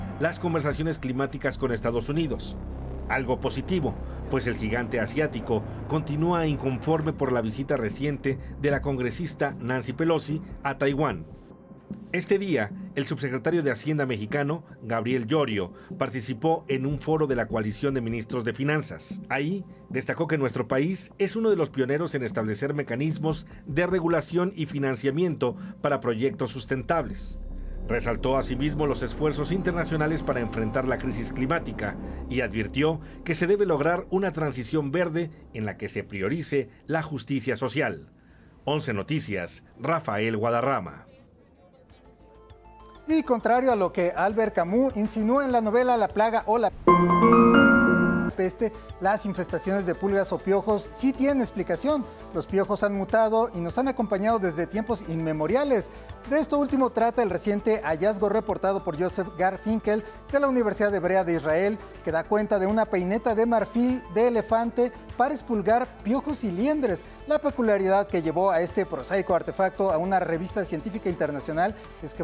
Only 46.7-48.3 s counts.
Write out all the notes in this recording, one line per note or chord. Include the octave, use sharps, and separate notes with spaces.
F3 C6
C6
A#3 C#6
D#6
C#4 F6
F3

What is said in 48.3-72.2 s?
peste, las infestaciones de pulgas o piojos sí tienen explicación. Los piojos han mutado y nos han acompañado desde tiempos inmemoriales. De esto último trata el reciente hallazgo reportado por Joseph Garfinkel de la Universidad Hebrea de Israel, que da cuenta de una peineta de marfil de elefante para expulgar piojos y liendres. La peculiaridad que llevó a este prosaico artefacto a una revista científica internacional es que